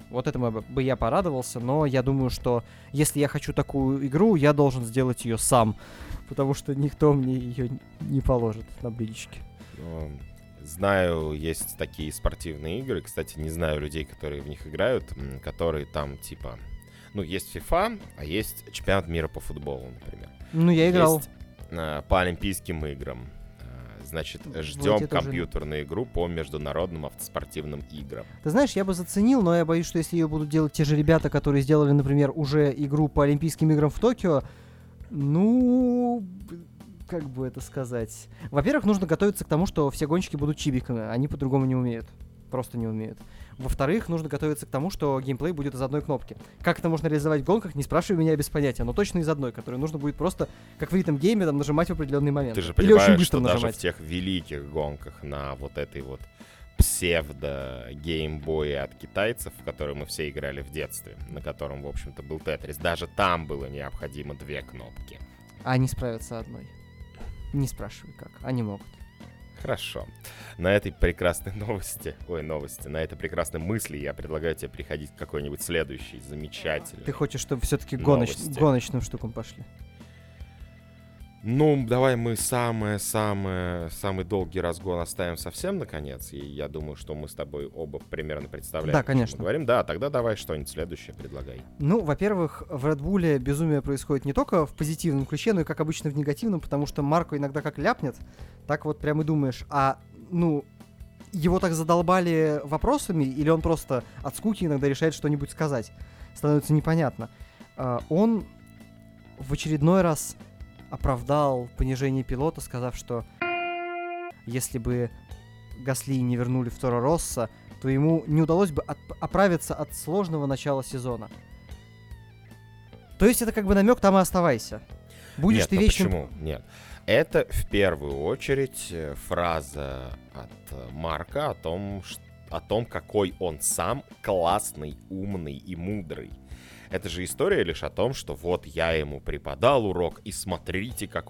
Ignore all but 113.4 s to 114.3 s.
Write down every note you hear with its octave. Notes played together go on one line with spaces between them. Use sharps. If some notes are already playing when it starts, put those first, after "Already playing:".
F4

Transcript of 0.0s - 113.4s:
Вот этому бы я порадовался, но я думаю, что если я хочу такую игру, я должен сделать ее сам, потому что никто мне ее не положит на блюдечке. Знаю, есть такие спортивные игры, кстати, не знаю людей, которые в них играют, которые там типа, ну, есть FIFA, а есть чемпионат мира по футболу, например. Ну, я играл. Есть, э, по Олимпийским играм Значит, ждем компьютерную игру по международным автоспортивным играм. Ты знаешь, я бы заценил, но я боюсь, что если ее будут делать те же ребята, которые сделали, например, уже игру по Олимпийским играм в Токио, ну, как бы это сказать? Во-первых, нужно готовиться к тому, что все гонщики будут чибиками, они по-другому не умеют. Просто не умеют. Во-вторых, нужно готовиться к тому, что геймплей будет из одной кнопки. Как это можно реализовать в гонках, не спрашивай меня без понятия, но точно из одной, которую нужно будет просто, как в этом гейме, там, нажимать в определенный момент. Ты же Или понимаешь, очень быстро что нажимать. даже в тех великих гонках на вот этой вот псевдо геймбое от китайцев, в который мы все играли в детстве, на котором, в общем-то, был Тетрис. Даже там было необходимо две кнопки. Они справятся одной. Не спрашивай как. Они могут. Хорошо. На этой прекрасной новости, ой, новости, на этой прекрасной мысли я предлагаю тебе приходить к какой-нибудь следующей замечательной. Ты хочешь, чтобы все-таки гоноч... гоночным штукам пошли? Ну, давай мы самое-самое, самый долгий разгон оставим совсем наконец. И я думаю, что мы с тобой оба примерно представляем. Да, конечно. Говорим, да, тогда давай что-нибудь следующее предлагай. Ну, во-первых, в Red Bull безумие происходит не только в позитивном ключе, но и, как обычно, в негативном, потому что Марко иногда как ляпнет, так вот прям и думаешь, а, ну, его так задолбали вопросами, или он просто от скуки иногда решает что-нибудь сказать? Становится непонятно. А, он в очередной раз оправдал понижение пилота, сказав, что